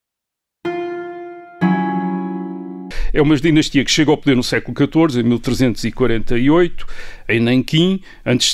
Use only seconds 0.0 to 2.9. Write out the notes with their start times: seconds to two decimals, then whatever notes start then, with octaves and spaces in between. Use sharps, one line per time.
0.65 F4
1.61 F#3 C#4 E4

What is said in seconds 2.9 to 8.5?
é uma dinastia que chega ao poder no século XIV, em 1348, em Nanquim, antes